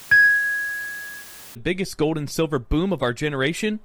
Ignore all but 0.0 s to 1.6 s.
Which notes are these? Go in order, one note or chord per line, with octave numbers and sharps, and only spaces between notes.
G#6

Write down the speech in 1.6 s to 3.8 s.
biggest gold and silver boom of our generation?